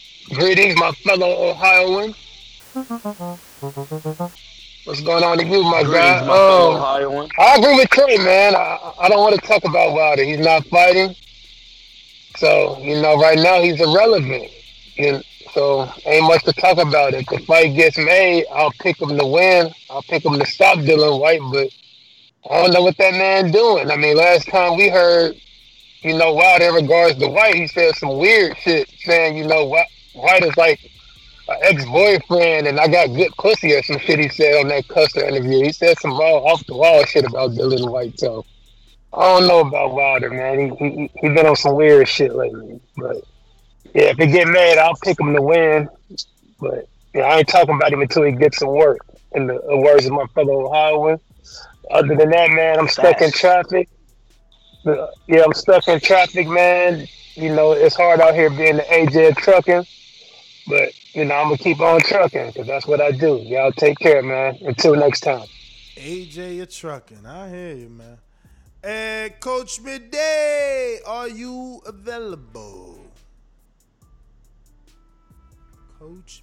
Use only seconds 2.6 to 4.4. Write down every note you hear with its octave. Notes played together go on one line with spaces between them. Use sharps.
C4
A#3
G#3
F3
C#3
C#3
D#3
D#3
F3